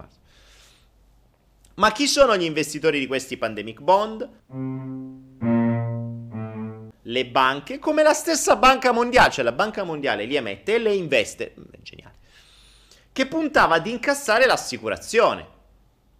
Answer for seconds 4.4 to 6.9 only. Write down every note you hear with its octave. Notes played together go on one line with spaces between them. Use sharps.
C3
A#2
A2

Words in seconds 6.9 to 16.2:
Le banche, come la stessa banca mondiale, cioè la banca mondiale li emette e le investe, mm, geniale, che puntava ad incassare l'assicurazione.